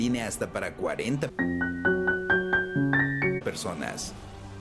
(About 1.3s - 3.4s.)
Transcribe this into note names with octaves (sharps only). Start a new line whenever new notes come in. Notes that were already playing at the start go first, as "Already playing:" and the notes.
Already playing: F#3
F2 A#6
F#6
F#3 F#6
F#6
F#3 G6
G6
C#3
A6
A#6
F#3 C#7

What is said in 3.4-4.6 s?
personas